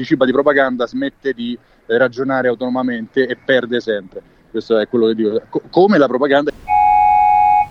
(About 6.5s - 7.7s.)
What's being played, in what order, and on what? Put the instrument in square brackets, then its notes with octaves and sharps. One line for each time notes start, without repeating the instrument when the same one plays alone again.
[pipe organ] F#5 G#5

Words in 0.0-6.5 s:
ciba di propaganda smette di ragionare autonomamente e perde sempre questo è quello che dico. come la propaganda